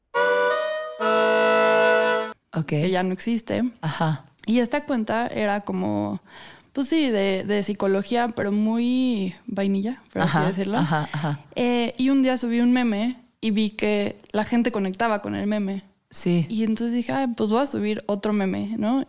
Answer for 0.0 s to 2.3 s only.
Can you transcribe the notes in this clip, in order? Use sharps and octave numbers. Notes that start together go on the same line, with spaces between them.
B4 D5
D#5
A3 B4 E5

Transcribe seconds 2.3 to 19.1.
Ok. que ya no existe. Ajá. Y esta cuenta era como, pues sí, de, de psicología, pero muy vainilla, por así decirlo. ajá, ajá. Eh, y un día subí un meme y vi que la gente conectaba con el meme. Sí. Y entonces dije, Ay, pues voy a subir otro meme, ¿no?